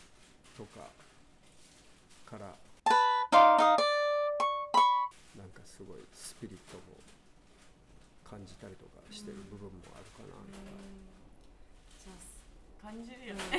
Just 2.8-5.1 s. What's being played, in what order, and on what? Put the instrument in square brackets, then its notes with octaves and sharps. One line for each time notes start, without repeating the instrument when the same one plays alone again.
[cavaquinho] B4 A5
D#4 D5 F5 C6
D#4 F5 D#6
D5
C#6
B5 C#6